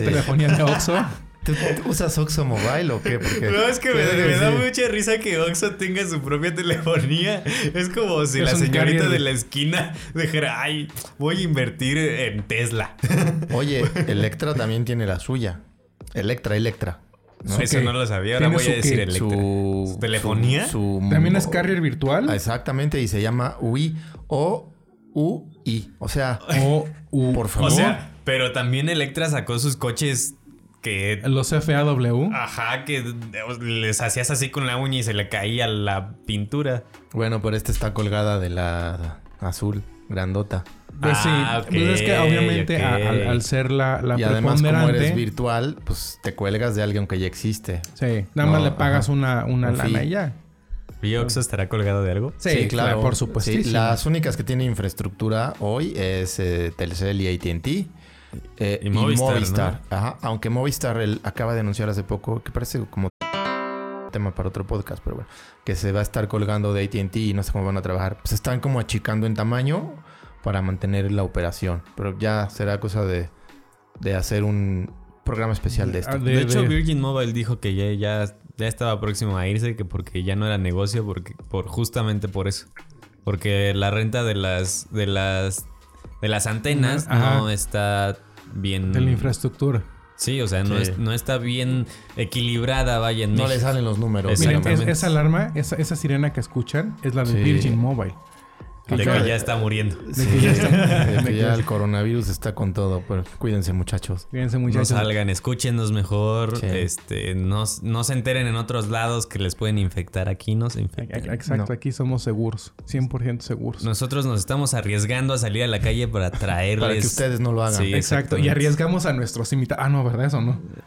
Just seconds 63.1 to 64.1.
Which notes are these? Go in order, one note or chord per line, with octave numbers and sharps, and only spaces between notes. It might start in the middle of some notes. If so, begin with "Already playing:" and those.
E4
G3
C4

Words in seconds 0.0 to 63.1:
telefonía de Oxxo. ¿Tú, tú usas Oxxo Mobile o qué? Porque, No, es que me, da mucha risa que Oxxo tenga su propia telefonía. Es como si Es la señorita carrier. de la esquina dijera, ay, voy a invertir en Tesla. Oye, Electra también tiene la suya. Electra, Electra. ¿no? Eso no lo sabía. Ahora ¿Tiene voy a decir qué? Electra. Su, telefonía? su- su- También es carrier virtual. Ah, Exactamente, y se llama UI o UI. O sea, O U. Por favor. O sea, pero también Electra sacó sus coches que... Los FAW. Ajá, que les hacías así con la uña y se le caía la pintura. bueno, pero esta está colgada de la azul, grandota. Pues sí, Ah, ok, pues es que obviamente a- al, al ser la, la y además, como preponderante, eres virtual, pues te cuelgas de alguien que ya existe. sí, nada más le pagas ajá. una, una Un lana y ya. ¿Y Oxxo estará colgado de algo? Sí, claro, por supuesto. Sí, las únicas que tienen infraestructura hoy es eh, Telcel y AT&T. eh, Y Movistar, Ajá, aunque Movistar él acaba de anunciar hace poco, que parece como